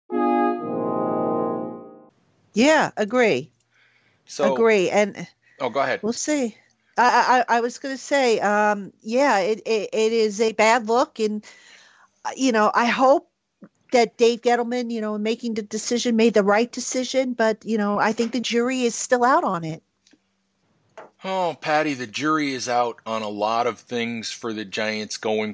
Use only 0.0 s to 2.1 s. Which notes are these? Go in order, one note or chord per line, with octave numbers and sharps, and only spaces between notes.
B3 D4 F4 G#4
A#1 C3 D#3 F#3 G#3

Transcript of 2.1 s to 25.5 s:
Yeah agree. So agree and oh go ahead. we'll see. I i, I was going to say um yeah it, it it is a bad look and you know i hope that Dave Gettleman, you know, making the decision made the right decision, but you know, I think the jury is still out on it. Oh, Patty, the jury is out on a lot of things for the Giants going